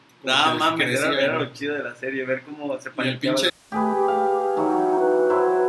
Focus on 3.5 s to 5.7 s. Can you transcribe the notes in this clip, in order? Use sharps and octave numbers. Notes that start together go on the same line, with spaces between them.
A3 G4 G#4 B4
G4
F5
E3 F#3 D#4 F#4
B4
F#3 E4 C5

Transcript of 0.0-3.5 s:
como No mames, era, lo chido de la serie, ver cómo se Y el pinche